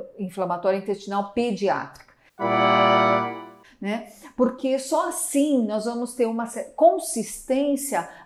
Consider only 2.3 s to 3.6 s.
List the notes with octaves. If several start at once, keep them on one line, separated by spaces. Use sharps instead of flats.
A#2 G3 E4 D5 F#5 B5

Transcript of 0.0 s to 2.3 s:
inflamatória intestinal pediátrica,